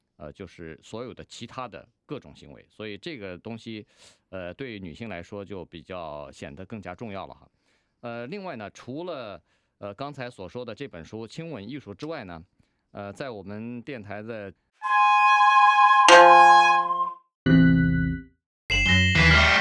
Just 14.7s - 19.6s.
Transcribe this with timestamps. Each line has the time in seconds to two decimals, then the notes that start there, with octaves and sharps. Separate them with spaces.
14.84 G#5 C6
16.08 F3 G#5
17.46 A1 E2 C3 F#6 B6
18.70 G1 C7 E7 F#7
18.86 F#2 A#6 G7
19.15 D#2 E3 B6 C7
19.31 G3 A3 F6